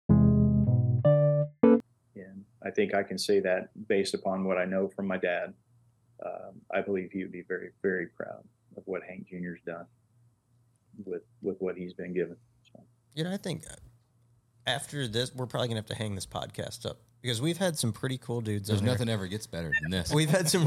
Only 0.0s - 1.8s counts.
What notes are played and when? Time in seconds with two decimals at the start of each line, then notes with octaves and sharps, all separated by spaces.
0.09 E2 C3 G#3
0.67 G#2 B2
1.05 D3 D5
1.63 A#3 C#4 A4 B4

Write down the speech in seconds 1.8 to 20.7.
and I think I can say that based upon what I know from my dad. Um, I believe he would be very very proud of what Hank Jr.'s done with with what he's been given. So, You know, I think uh, after this, we're probably gonna have to hang this podcast up because we've had some pretty cool dudes. There's on here. nothing ever gets better than this. We've had some